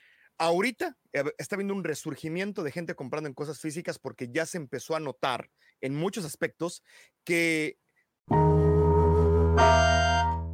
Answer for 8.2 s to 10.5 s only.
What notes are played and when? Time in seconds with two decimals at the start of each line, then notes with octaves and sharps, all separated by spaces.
8.31 E2 D#3 G#4 A#5
9.57 E5 F5 A#5 D6 G6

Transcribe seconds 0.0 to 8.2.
ahorita eh, está habiendo un resurgimiento de gente comprando en cosas físicas porque ya se empezó a notar en muchos aspectos que